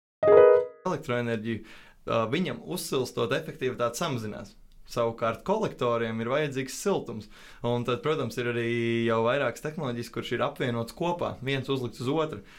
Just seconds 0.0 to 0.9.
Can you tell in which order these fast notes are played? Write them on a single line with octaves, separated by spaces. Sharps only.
D#5 G#4 A#4 B4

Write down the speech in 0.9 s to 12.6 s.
elektroenerģiju, uh, viņam uzsilstot efektivitāte samazinās. Savukārt kolektoriem ir vajadzīgs siltums. Un tad, protams, ir arī jau vairākas tehnoloģijas, kuras ir apvienotas kopā, viens uzlikts uz otru.